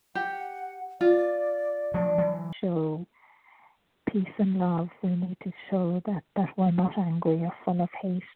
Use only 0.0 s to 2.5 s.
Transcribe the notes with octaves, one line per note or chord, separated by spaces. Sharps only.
G4 F#5
F4 D5
F3 F#3 A3 D4
E3 F#3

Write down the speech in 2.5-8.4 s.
show peace and love, we need to show that, that we're not angry or full of hate